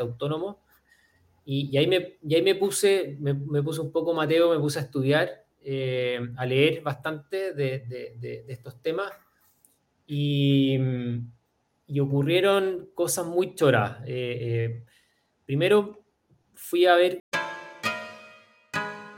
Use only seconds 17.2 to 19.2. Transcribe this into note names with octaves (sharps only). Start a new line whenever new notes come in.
E4 F4 A4 C5 D5
A#4 B4 D#5 F5
G#3 B4